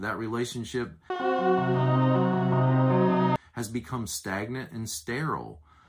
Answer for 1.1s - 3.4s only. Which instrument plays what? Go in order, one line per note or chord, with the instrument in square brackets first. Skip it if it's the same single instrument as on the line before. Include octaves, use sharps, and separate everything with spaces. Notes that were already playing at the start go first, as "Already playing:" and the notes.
Already playing: [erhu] F#4
[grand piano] C4
F#3
C3
[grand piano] C3 [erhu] D#4
[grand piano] C4
[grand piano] F#3 [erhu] F#4
[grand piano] C3
[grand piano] C3 [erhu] D#4
[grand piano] C4
F#3
C3